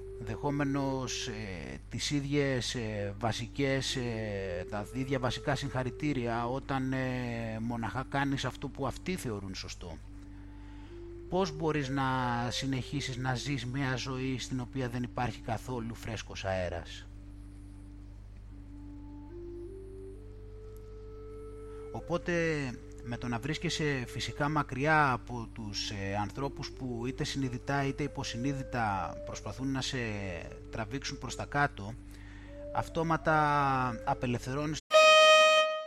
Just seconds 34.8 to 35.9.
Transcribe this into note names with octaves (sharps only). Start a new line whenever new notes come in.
D#5